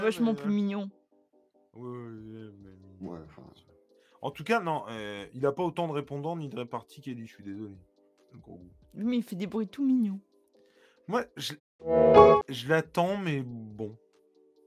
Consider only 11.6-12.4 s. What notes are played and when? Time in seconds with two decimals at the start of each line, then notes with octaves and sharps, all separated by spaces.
11.82 D#2 E3
12.14 G#4 G#5 C#6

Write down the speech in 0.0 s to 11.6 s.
vachement euh, plus mignon. ouais, ouais, mais- Ouais, enfin, En tout cas, non, euh, il a pas autant de répondants ni de répartis qu'Ellie, je suis désolé. Le gros goût. Oui, Mais il fait des bruits tout mignons. Moi, je,